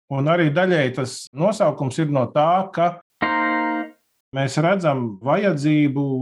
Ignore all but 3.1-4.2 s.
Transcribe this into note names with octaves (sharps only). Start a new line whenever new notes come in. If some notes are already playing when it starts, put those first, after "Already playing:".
A#3 D#4 A#4 C5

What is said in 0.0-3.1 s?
Un arī daļēji tas nosaukums ir no tā, ka